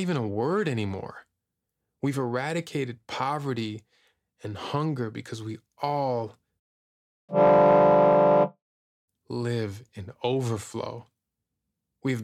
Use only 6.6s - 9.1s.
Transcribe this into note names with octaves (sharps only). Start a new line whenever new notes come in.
D3 F3 G3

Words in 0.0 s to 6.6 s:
even a word anymore. We've eradicated poverty and hunger because we all